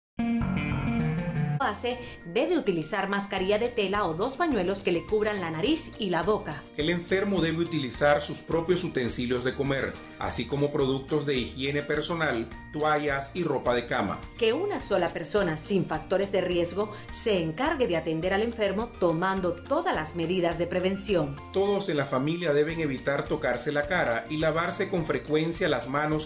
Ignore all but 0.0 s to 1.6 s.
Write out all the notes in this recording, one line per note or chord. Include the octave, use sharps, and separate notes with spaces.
A#3
F#1
D3
F1
A#3
D#3
F3
D3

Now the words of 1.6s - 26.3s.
hace, debe utilizar mascarilla de tela o dos pañuelos que le cubran la nariz y la boca. El enfermo debe utilizar sus propios utensilios de comer, así como productos de higiene personal, toallas y ropa de cama. Que una sola persona sin factores de riesgo se encargue de atender al enfermo tomando todas las medidas de prevención. Todos en la familia deben evitar tocarse la cara y lavarse con frecuencia las manos